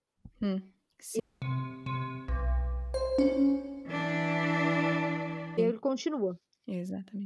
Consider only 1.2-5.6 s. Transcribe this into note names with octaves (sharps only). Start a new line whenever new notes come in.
C3
C3
B1
C5
C#4
E3 D4